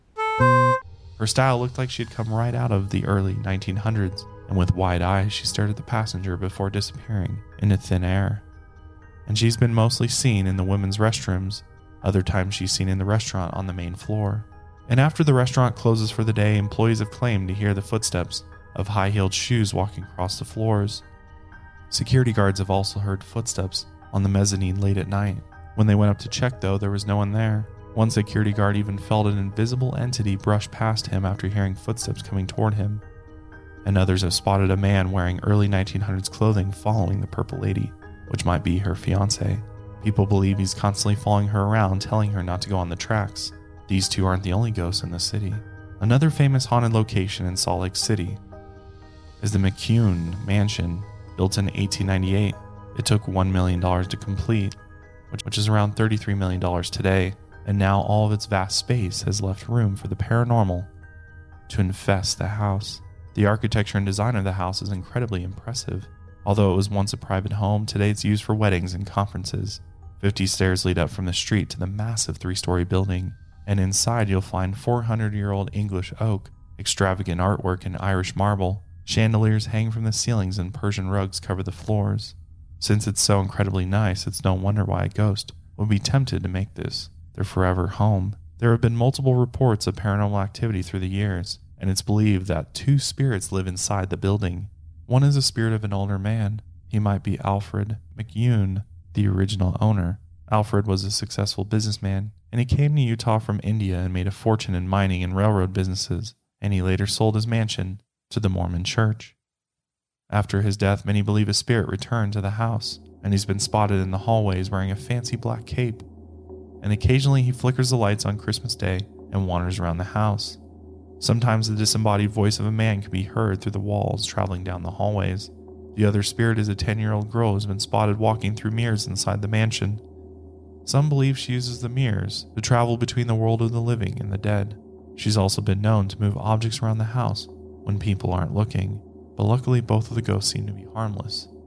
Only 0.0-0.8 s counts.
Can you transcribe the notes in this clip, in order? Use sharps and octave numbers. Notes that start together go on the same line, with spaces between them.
A4
B2 C5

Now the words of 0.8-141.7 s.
Her style looked like she had come right out of the early 1900s, and with wide eyes, she stared at the passenger before disappearing into thin air. And she's been mostly seen in the women's restrooms, other times she's seen in the restaurant on the main floor. And after the restaurant closes for the day, employees have claimed to hear the footsteps of high heeled shoes walking across the floors. Security guards have also heard footsteps on the mezzanine late at night. When they went up to check, though, there was no one there. One security guard even felt an invisible entity brush past him after hearing footsteps coming toward him. And others have spotted a man wearing early 1900s clothing following the Purple Lady, which might be her fiance. People believe he's constantly following her around, telling her not to go on the tracks. These two aren't the only ghosts in the city. Another famous haunted location in Salt Lake City is the McCune Mansion, built in 1898. It took $1 million to complete, which, is around $33 million today, and now all of its vast space has left room for the paranormal to infest the house. The architecture and design of the house is incredibly impressive. Although it was once a private home, today it's used for weddings and conferences. 50 stairs lead up from the street to the massive three story building, and inside you'll find 400 year old English oak, extravagant artwork in Irish marble, Chandeliers hang from the ceilings and Persian rugs cover the floors. Since it's so incredibly nice, it's no wonder why a ghost would be tempted to make this their forever home. There have been multiple reports of paranormal activity through the years, and it's believed that two spirits live inside the building. One is the spirit of an older man. He might be Alfred McCune, the original owner. Alfred was a successful businessman, and he came to Utah from India and made a fortune in mining and railroad businesses, and he later sold his mansion to the Mormon church. After his death, many believe his spirit returned to the house, and he's been spotted in the hallways wearing a fancy black cape. And occasionally he flickers the lights on Christmas Day and wanders around the house. Sometimes the disembodied voice of a man can be heard through the walls traveling down the hallways. The other spirit is a 10 year old girl who's been spotted walking through mirrors inside the mansion. Some believe she uses the mirrors to travel between the world of the living and the dead. She's also been known to move objects around the house when people aren't looking, but luckily both of the ghosts seem to be harmless,